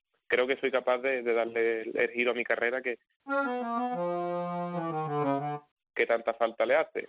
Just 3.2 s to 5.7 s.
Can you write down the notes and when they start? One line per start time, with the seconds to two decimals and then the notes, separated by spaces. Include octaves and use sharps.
3.29 C#4
3.45 B3
3.61 A#3
3.77 B3
3.93 F3
4.74 E3
4.89 D#3
5.06 D3
5.21 C#3
5.38 D3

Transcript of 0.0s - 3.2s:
creo que soy capaz de, de darle el, el, giro a mi carrera que,